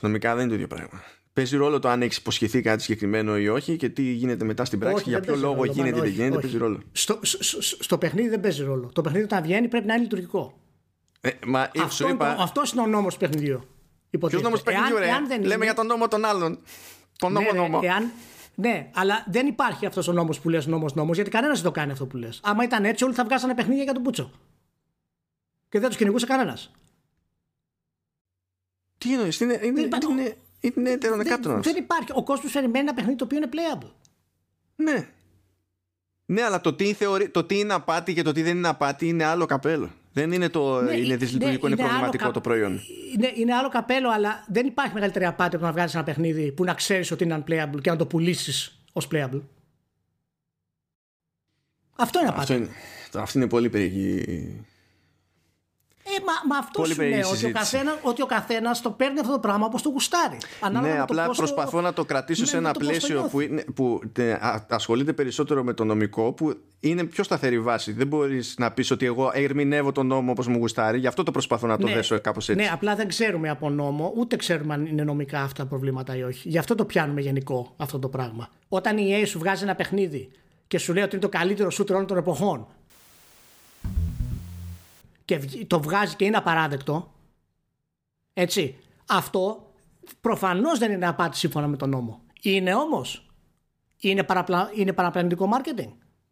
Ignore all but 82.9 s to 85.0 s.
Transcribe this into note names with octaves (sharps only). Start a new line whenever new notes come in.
F#2
E2
B2
B2
F2